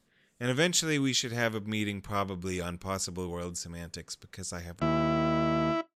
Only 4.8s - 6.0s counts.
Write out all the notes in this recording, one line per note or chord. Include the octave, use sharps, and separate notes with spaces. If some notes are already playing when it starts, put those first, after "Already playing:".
D#2 E4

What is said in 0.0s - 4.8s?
And eventually we should have a meeting probably on possible world semantics because I have